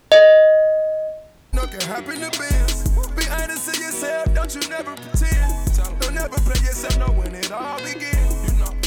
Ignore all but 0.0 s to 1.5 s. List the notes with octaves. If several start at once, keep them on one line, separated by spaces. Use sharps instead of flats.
D#5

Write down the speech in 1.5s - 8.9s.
know can happen to biz? Be honest to yourself, don't you never pretend. Don't never play yourself, know when it all begin. You know,